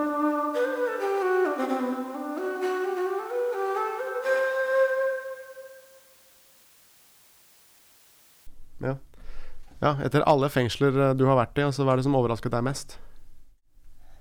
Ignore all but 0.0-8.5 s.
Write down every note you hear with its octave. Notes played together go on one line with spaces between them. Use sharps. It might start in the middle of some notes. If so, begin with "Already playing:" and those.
Already playing: D4
B4
C5
B4
A4
G4
F#4
D4
C4
C4
B3
C4
D4
F#4
F#4
G4
F#4
G4
A4
B4
G4
A4
C5
B4
C5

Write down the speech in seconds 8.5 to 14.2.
Ja. ja. Etter alle fengsler eh, du har vært i, altså, hva er det som overrasket deg mest?